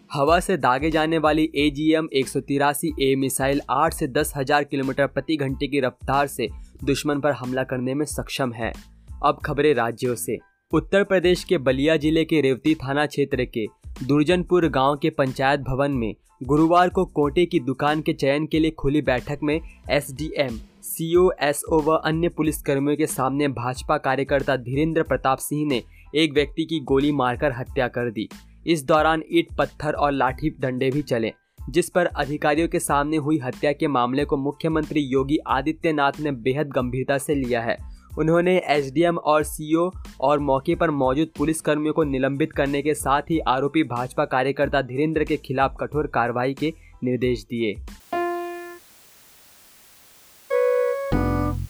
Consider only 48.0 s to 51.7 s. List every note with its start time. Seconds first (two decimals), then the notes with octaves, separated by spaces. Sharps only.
48.13 F4
50.51 B4 C#5
51.12 F1 B3 D4